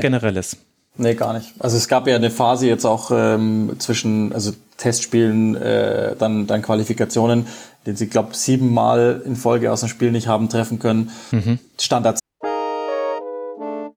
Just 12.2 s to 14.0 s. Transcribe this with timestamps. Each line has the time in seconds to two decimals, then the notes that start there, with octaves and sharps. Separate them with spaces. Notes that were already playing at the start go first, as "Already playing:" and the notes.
12.43 D#4 G#4 A#4 D#5 F5 A#5
12.88 C#5
13.21 B4
13.57 A3 D4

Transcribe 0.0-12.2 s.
Generelles? Nee, gar nicht. Also es gab ja eine Phase jetzt auch ähm, zwischen also Testspielen, äh, dann, dann Qualifikationen, den sie, glaube siebenmal in Folge aus dem Spiel nicht haben treffen können. Mhm. Standards